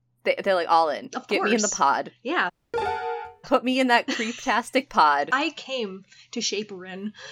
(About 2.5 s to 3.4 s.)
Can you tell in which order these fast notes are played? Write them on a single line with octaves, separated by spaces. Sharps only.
A#4 A5 G#4 F#5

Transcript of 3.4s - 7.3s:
Put me in that creeptastic pod. I came to Shapelin